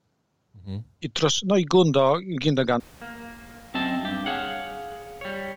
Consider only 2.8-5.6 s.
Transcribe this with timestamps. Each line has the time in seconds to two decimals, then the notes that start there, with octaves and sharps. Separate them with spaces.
3.02 A#3
3.74 F#2 C4 D#5 E5 A5
4.03 G2 G4
4.26 G#4 C#5 F5 F#5
5.21 G3 C#5